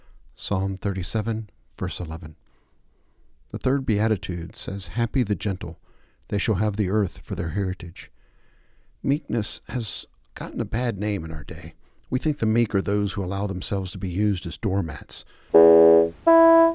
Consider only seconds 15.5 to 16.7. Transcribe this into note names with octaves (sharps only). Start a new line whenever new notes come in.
E2
E4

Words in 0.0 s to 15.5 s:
Psalm 37, verse 11. The third beatitude says, Happy the gentle, they shall have the earth for their heritage. Meekness has gotten a bad name in our day. We think the meek are those who allow themselves to be used as doormats.